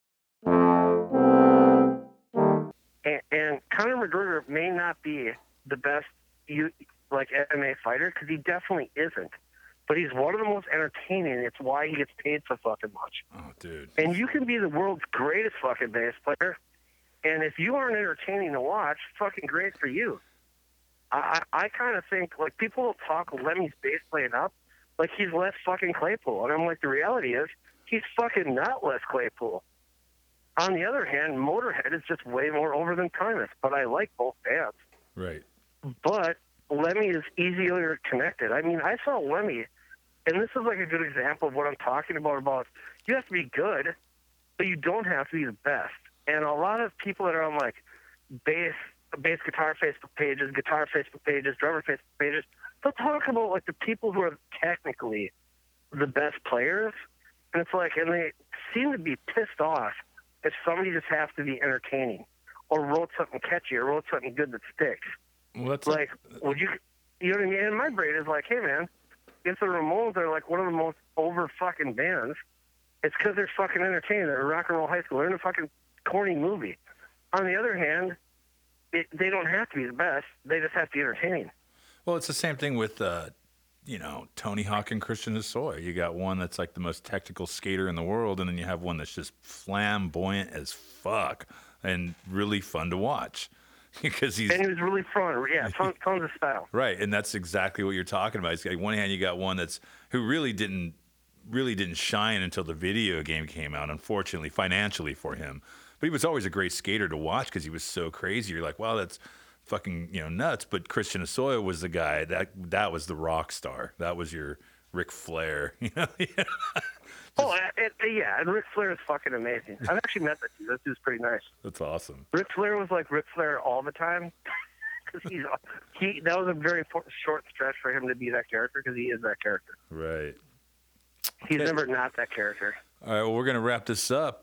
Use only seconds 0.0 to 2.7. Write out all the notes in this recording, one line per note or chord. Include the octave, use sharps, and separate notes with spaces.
F2 A3
C2 A3 B3 C4
D#3 G3 A3 A#3